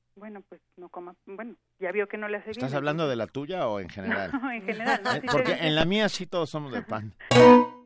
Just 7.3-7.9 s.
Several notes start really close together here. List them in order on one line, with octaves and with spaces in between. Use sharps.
C#5 B3 D#4